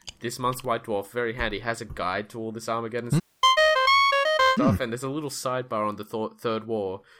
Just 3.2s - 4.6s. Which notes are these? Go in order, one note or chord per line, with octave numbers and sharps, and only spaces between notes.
C6
D#5
C5
C#6
C#5
D#5
C5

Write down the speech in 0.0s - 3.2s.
this month's White Dwarf very handy has a guide to all this Armageddon Hmm.